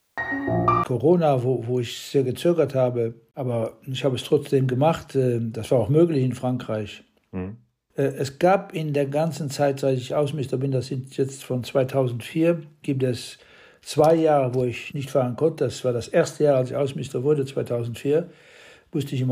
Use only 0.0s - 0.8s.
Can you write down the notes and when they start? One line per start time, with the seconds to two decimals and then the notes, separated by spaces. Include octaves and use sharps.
0.18 A#6
0.31 C#4
0.47 A#1
0.68 D6